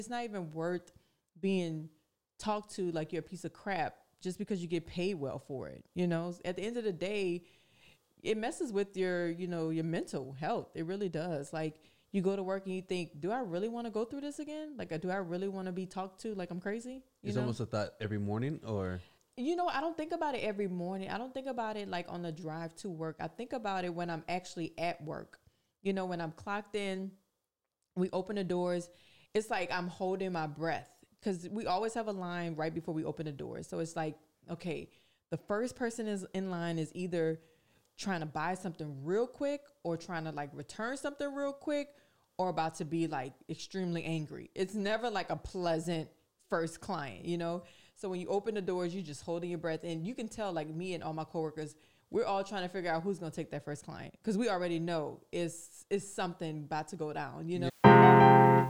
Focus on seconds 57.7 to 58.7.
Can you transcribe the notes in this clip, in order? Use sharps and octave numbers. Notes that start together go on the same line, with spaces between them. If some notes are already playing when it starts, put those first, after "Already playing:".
C3 F3 G#3 G5
F#5
G5